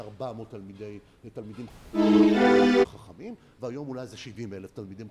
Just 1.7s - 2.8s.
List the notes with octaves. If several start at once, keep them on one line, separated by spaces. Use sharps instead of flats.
G#3 D#4 E4 A4
B3 G4 B4 F5 F#5 A6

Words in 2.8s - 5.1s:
חכמים, והיום אולי זה 70 אלף תלמידים